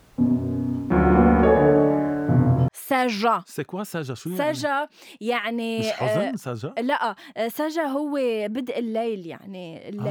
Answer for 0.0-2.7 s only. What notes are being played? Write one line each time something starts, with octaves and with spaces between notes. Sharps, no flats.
F#2 B2
D2 F#3 C#4 F4 B4
A#3 F#4 B4
A4 C#5 D#5 G#5
D3
F1 B1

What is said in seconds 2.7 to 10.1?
ساجا. سي كوا ساجا؟ شو يعني؟ ساجا يعني مش آه حزن؟ ساجا؟ لا آه، ساجا هو بدء الليل يعني الليل.